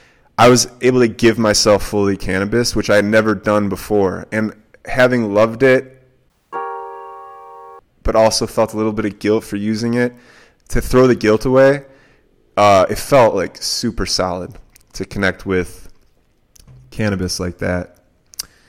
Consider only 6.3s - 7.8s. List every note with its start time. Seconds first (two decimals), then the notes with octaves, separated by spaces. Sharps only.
6.53 G4 A#4 C#5